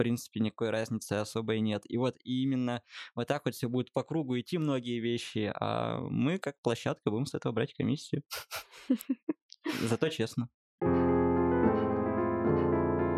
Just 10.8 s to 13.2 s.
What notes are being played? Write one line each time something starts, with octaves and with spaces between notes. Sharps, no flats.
F2 C3 F3 G#4
G#4
F4
B4
A2 G#3 C4 A4
G#4
E4
F4
F2 D3 G#3 F4
E4
F4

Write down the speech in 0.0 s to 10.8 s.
принципе, никакой разницы особой нет. И вот именно вот так вот все будет по кругу идти многие вещи, а мы как площадка будем с этого брать комиссию. Зато честно.